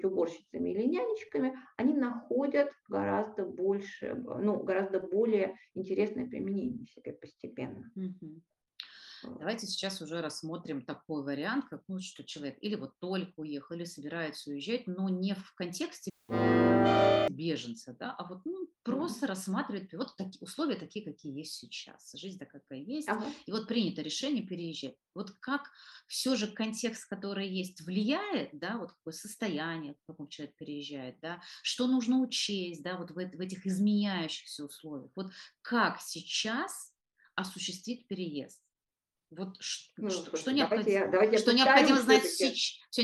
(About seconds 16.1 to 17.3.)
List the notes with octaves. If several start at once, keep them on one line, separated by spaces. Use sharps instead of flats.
D#2 A2 F3 G3 B3
A3 D4 E4 D5 D#5 F5